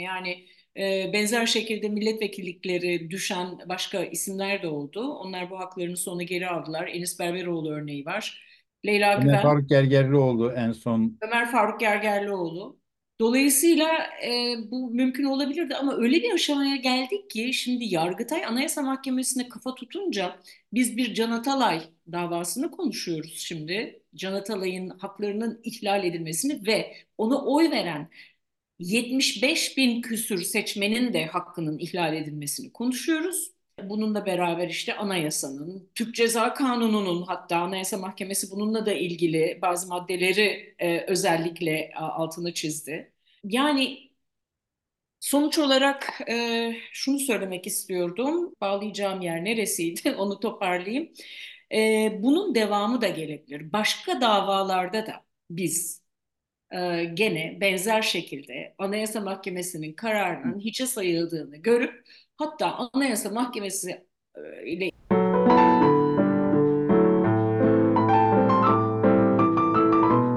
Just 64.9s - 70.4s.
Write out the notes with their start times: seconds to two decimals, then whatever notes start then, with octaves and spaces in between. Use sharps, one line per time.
65.11 F#3 A4
65.34 B4
65.46 B3 E4 B5
65.57 A5
65.81 D3 B5
66.17 G3 D4
66.53 D3
66.89 F#3 A3 E4
67.24 A2
67.60 E3 A3 C4
67.96 A2 B5
68.09 G5
68.13 A5
68.32 G3 C4
68.49 C6
68.63 E6
68.67 A2 D6
69.03 G3 C4 E4
69.39 E3 D6
69.57 D6
69.74 A3 E6
69.78 E4
69.92 D6
70.03 B5
70.10 B2 C6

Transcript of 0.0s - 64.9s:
Yani e, benzer şekilde milletvekillikleri düşen başka isimler de oldu. Onlar bu haklarını sonra geri aldılar. Enis Berberoğlu örneği var. Leyla Ömer Güven Faruk Gergerlioğlu en son Ömer Faruk Gergerlioğlu. Dolayısıyla e, bu mümkün olabilirdi ama öyle bir aşamaya geldik ki şimdi Yargıtay Anayasa Mahkemesi'ne kafa tutunca biz bir Can Atalay davasını konuşuyoruz şimdi. Can Atalay'ın haklarının ihlal edilmesini ve ona oy veren 75 bin küsür seçmenin de hakkının ihlal edilmesini konuşuyoruz. Bununla beraber işte anayasanın, Türk Ceza Kanunu'nun hatta Anayasa Mahkemesi bununla da ilgili bazı maddeleri e, özellikle altını çizdi. Yani sonuç olarak e, şunu söylemek istiyordum. Bağlayacağım yer neresiydi onu toparlayayım. E, bunun devamı da gelebilir. Başka davalarda da biz e, gene benzer şekilde Anayasa Mahkemesi'nin kararının hiçe sayıldığını görüp hatta Anayasa Mahkemesi e, ile